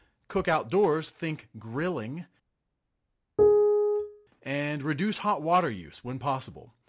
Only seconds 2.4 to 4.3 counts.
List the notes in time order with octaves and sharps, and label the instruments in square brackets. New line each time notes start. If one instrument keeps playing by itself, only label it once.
[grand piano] G#4